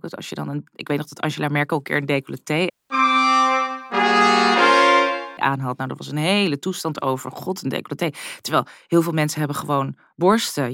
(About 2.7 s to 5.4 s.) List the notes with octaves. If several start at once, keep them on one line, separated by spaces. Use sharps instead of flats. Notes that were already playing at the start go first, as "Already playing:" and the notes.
C4 D6
G3 A#3 F#4 G#4
C#4 F4 A#4 C5 C#5